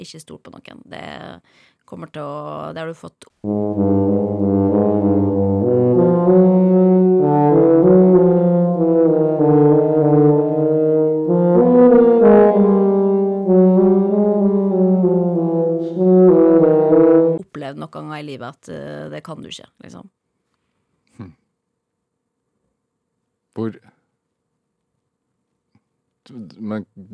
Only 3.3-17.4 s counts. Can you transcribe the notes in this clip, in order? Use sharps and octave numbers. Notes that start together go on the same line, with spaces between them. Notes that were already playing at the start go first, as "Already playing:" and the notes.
G#2
G2
G#2
G2
G#2
G2
G2
B2
F3
F#3
D3
E3
F#3
F3
E3
D#3
D3
D#3
D3
D#3
F3
B3
A#3
G#3
G3
F#3
G3
G#3
G3
F#3
F3
E3
F#3
E3
D#3
E3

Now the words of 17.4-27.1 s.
opplevd noen ganger i livet at det kan du ikke, liksom. Hvor Men